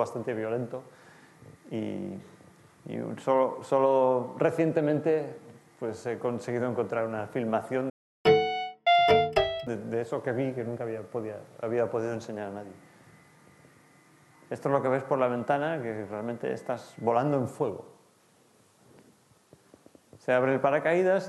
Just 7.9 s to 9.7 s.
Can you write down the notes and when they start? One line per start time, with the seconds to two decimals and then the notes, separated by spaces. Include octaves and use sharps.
8.26 A2 D3 F3 F#5
8.87 F5
9.09 D3 D#3 A#3
9.36 G4 D#5 E5 G#5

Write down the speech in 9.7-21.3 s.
de, de eso que vi que nunca había, había podido enseñar a nadie. Esto es lo que ves por la ventana, que realmente estás volando en fuego. Se abre el paracaídas